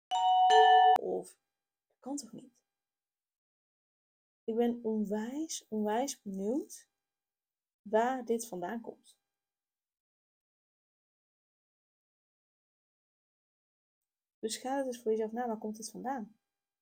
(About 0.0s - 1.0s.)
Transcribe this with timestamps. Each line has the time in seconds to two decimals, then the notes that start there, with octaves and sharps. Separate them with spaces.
0.11 F#5 A#5
0.50 A4 F#5 G5 A#5